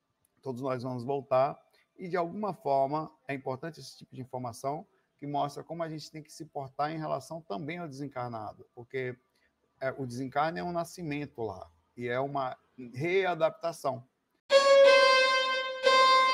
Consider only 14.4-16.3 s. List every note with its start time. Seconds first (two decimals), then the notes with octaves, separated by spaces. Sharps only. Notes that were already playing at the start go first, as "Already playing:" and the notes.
14.51 C#5
14.85 C5
15.84 C5